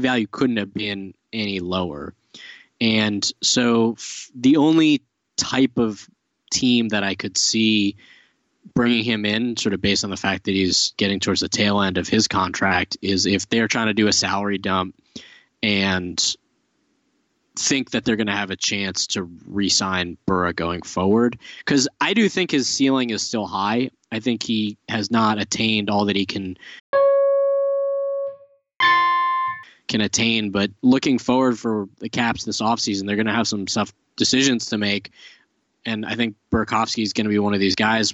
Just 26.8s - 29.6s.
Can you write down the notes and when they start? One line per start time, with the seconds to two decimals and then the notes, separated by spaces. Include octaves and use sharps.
26.93 C#5
28.80 C6 A6 C#7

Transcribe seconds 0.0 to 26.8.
value couldn't have been any lower, and so f- the only type of team that I could see bringing him in, sort of based on the fact that he's getting towards the tail end of his contract, is if they're trying to do a salary dump and think that they're going to have a chance to re-sign Burra going forward. Because I do think his ceiling is still high. I think he has not attained all that he can